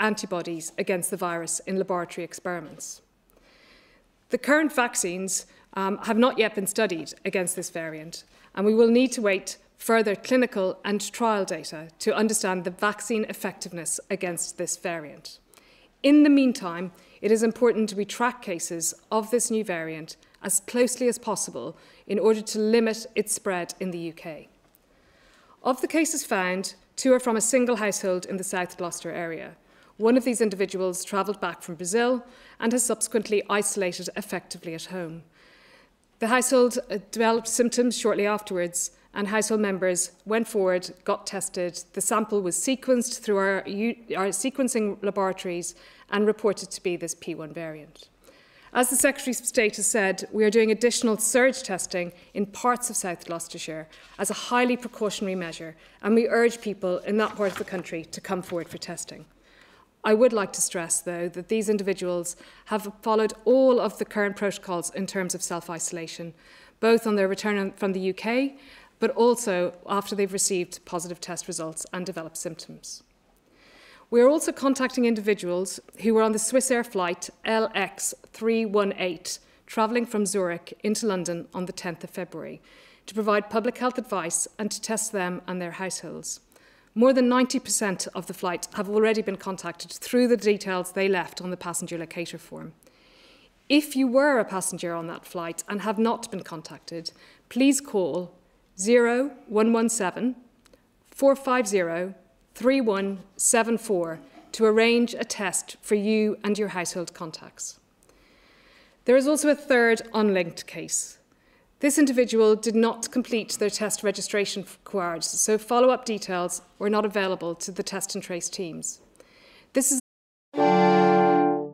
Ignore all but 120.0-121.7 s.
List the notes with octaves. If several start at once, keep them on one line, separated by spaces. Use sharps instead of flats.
D3 F#3 D4 F4 G5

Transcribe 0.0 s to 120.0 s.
antibodies against the virus in laboratory experiments. The current vaccines um, have not yet been studied against this variant, and we will need to wait further clinical and trial data to understand the vaccine effectiveness against this variant. In the meantime, it is important we track cases of this new variant as closely as possible in order to limit its spread in the UK. Of the cases found, two are from a single household in the South Gloucester area. One of these individuals travelled back from Brazil and has subsequently isolated effectively at home. The household uh, developed symptoms shortly afterwards, and household members went forward, got tested. The sample was sequenced through our, our sequencing laboratories and reported to be this P1 variant. As the Secretary of State has said, we are doing additional surge testing in parts of South Gloucestershire as a highly precautionary measure, and we urge people in that part of the country to come forward for testing. I would like to stress, though, that these individuals have followed all of the current protocols in terms of self isolation, both on their return from the UK, but also after they've received positive test results and developed symptoms. We are also contacting individuals who were on the Swissair flight LX318, travelling from Zurich into London on the 10th of February, to provide public health advice and to test them and their households. More than 90% of the flight have already been contacted through the details they left on the passenger locator form. If you were a passenger on that flight and have not been contacted, please call 0117 450 3174 to arrange a test for you and your household contacts. There is also a third unlinked case. This individual did not complete their test registration cards, so follow-up details were not available to the test and trace teams. This is